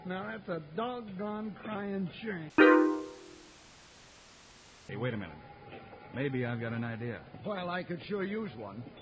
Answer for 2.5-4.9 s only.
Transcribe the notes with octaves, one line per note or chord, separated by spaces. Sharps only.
D#4 F4 G4 A#4 B4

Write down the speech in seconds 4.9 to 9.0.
Hey, wait a minute. Maybe I've got an idea. Well, I could sure use one.